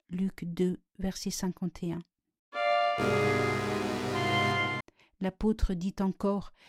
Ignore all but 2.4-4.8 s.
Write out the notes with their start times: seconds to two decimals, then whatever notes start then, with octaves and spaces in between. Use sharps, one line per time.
2.53 D5 F5
2.98 C2 G#2 B2 G#4
4.11 F4 C6